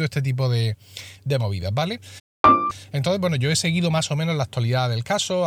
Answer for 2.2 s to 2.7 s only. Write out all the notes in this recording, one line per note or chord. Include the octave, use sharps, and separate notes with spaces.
D6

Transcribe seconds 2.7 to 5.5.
Entonces, bueno, yo he seguido más o menos la actualidad del caso.